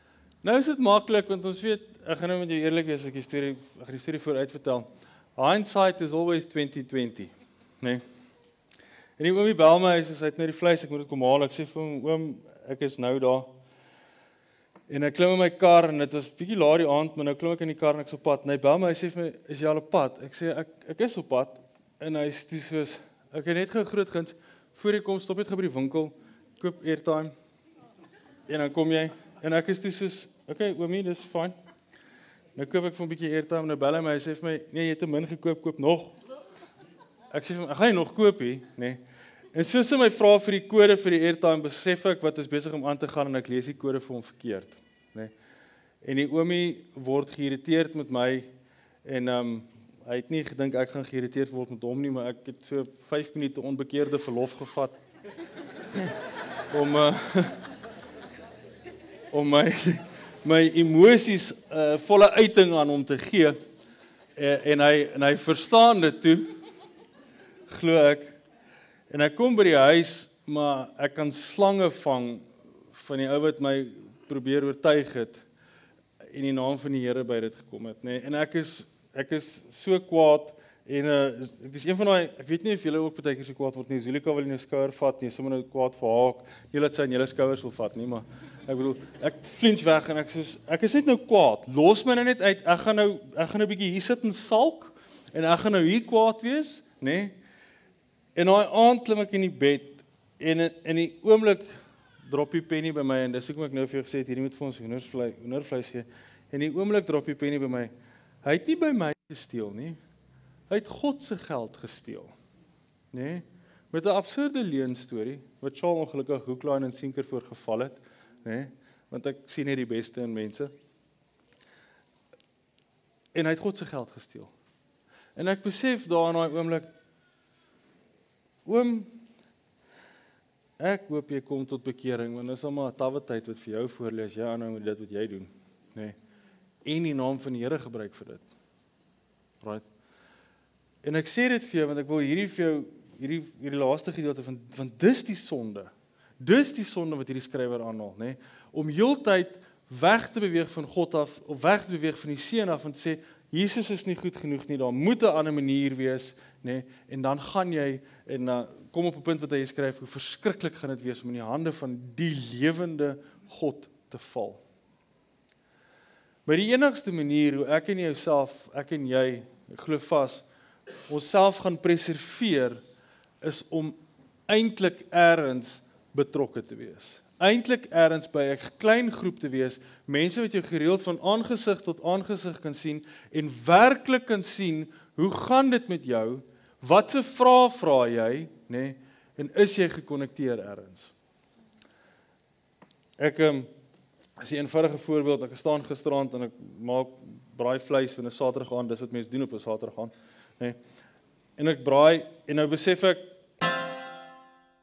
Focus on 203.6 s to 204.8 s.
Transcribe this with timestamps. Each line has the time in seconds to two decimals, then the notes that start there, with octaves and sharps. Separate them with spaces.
203.61 C4 F4 C5 E5 F5